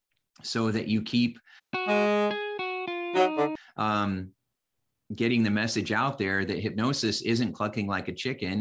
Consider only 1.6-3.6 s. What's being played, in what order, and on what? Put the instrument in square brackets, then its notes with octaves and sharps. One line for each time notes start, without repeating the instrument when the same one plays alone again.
[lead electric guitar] F#4
[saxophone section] G#3
[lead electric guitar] G#4
F#4
F4
[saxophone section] F#3 [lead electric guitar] D#4
[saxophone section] D3